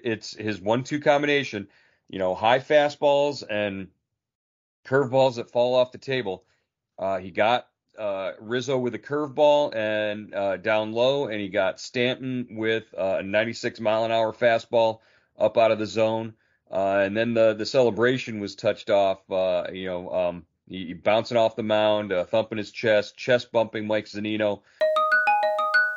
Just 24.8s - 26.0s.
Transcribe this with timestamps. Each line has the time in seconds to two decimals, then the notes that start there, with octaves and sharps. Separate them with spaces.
24.81 D#5
24.96 D#6
25.12 F#6
25.27 G#5
25.43 D#5
25.59 D#6
25.74 F#6